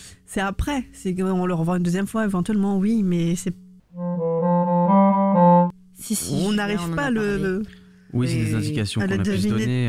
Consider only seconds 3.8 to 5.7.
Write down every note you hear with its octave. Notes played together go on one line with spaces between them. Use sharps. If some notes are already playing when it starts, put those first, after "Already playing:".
F3
E3
F3
F3
G3
G3
F3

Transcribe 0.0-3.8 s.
c'est après. C'est on le revoit une deuxième fois éventuellement, oui, mais c'est